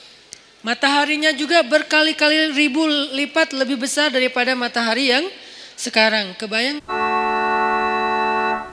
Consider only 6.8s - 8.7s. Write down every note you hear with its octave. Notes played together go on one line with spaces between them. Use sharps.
A3 D4 F#4 E6